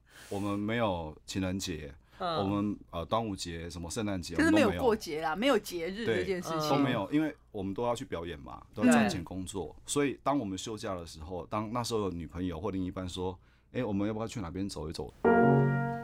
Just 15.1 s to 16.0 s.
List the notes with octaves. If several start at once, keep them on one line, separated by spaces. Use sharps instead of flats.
F#3 A#3 A#4
C#3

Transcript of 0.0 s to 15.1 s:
我们没有情人节。我们呃端午节什么圣诞节，就是没有。过节啦，没有节日这件事情。都没有，因为我们都要去表演嘛，都要赚钱工作，所以当我们休假的时候，当那时候有女朋友或另一半说，哎，我们要不要去哪边走一走？